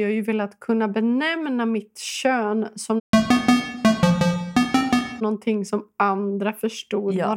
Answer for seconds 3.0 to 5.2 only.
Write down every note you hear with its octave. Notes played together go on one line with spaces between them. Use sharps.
A3
B3
B3
A3
F3
F3
B3
C4
B3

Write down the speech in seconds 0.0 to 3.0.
jag ju velat kunna benämna mitt kön som